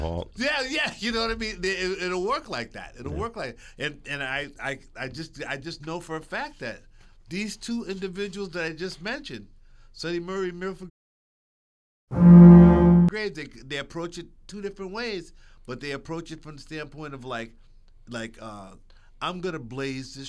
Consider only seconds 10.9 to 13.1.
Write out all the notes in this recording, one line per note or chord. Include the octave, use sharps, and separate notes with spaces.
D2 F3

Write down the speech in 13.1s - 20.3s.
Graves, they they approach it two different ways, but they approach it from the standpoint of like, like, uh, I'm gonna blaze this